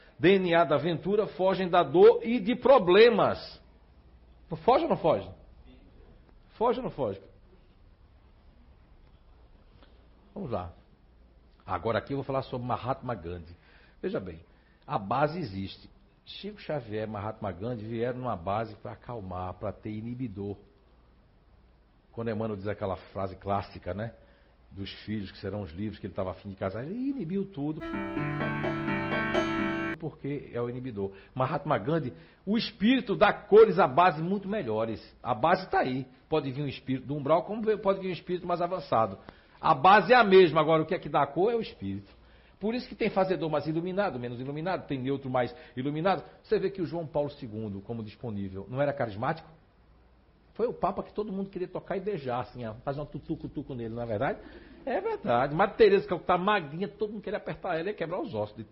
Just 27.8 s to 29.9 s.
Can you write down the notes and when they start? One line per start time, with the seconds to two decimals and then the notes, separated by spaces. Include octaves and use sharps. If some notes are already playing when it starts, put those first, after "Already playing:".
Already playing: E4
27.93 G2
28.17 D3
28.40 A3
28.64 E4
28.87 G2
29.12 A3
29.34 E4
29.59 G2